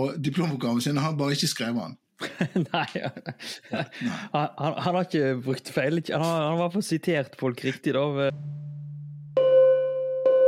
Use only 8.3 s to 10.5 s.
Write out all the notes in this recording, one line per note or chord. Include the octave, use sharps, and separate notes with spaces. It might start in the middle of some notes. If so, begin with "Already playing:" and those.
Already playing: D3
C5
C5